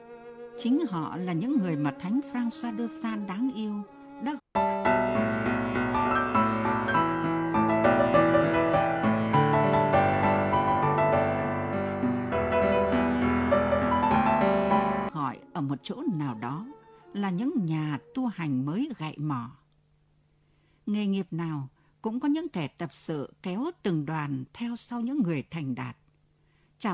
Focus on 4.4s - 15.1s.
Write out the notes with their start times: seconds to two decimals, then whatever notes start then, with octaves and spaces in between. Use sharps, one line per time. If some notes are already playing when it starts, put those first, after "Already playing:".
4.55 G3 E5 A5
4.85 B1 E5 A5
5.15 A2
5.45 B1
5.75 B1
5.94 A5 D6
6.05 B1
6.11 E6
6.15 D6 G6
6.35 A2 B5 E6
6.65 B1 A5 D6
6.88 G6
6.94 E3 B5 E6
7.24 E3
7.54 A2 A5 D6
7.69 E5 A5
7.84 B1 D5 G5
7.99 D5
8.14 E3 D5
8.34 D5
8.44 E3
8.53 B4 E5
8.73 E3 D5 G5
9.03 A2
9.33 D3 G5 B5
9.53 E5 A5
9.64 G3
9.73 E5 A5
9.93 G1 D5 G5
10.23 G3 E5 A5
10.53 G1 G5 B5
10.68 G5 B5
10.82 D3 A5 D6
10.98 E5 A5
11.12 G1 D5 G5
11.42 G1
11.73 G3
12.03 B2
12.32 E1 B4 E5
12.52 B4 E5
12.62 G3
12.72 B4
12.92 E2
13.22 E1
13.51 E1 D5
13.71 D5
13.81 E2
13.91 B5
14.03 A5
14.11 D2 G5
14.26 E5 A5
14.41 G3
14.71 D2 G5 B5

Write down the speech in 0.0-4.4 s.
Chính họ là những người mà thánh François de san đáng yêu, đã